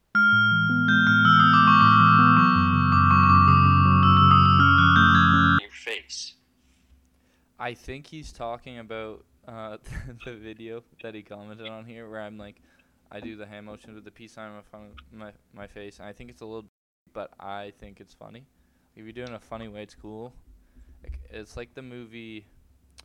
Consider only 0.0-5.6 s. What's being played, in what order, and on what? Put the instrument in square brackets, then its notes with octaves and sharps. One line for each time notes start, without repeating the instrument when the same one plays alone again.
[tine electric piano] G#3 [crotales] F6
[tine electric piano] A2
E3
B3
[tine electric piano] G#3 [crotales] G6
[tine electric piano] A2 [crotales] F6
[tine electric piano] E3 [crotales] E6
[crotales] D#6
[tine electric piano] B3
[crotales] D6
[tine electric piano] G#3 [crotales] C#6
[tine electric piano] A2 [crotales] D6
[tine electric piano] E3
B3
[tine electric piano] F#3 [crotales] C#6
[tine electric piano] F#2
C#3
[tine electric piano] F#2 [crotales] D6
[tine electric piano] F#3 [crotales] C#6
[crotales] C#6
[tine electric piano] F#2 [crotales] D6
[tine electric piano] C#3 [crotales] D#6
[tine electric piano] F#2
F#3
[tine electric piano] F#2 [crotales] E6
[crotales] E6
[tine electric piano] C#3
[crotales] D#6
[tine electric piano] F#2 [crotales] E6
[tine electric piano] C#4 [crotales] F6
[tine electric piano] F3 [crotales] F#6
[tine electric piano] A3 [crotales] G6
[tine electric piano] F3 [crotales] G#6
[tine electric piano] C#4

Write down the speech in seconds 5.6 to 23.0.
of your face? I think he's talking about uh, the video that he commented on here, where I'm like, I do the hand motion with the peace sign in front of my my face, and I think it's a little, but I think it's funny. If you do it in a funny way, it's cool. Like, it's like the movie